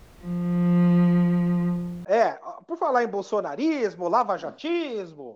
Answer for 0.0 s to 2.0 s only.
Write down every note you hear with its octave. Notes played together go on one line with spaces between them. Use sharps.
F3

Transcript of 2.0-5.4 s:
É, por falar em bolsonarismo, lavajatismo.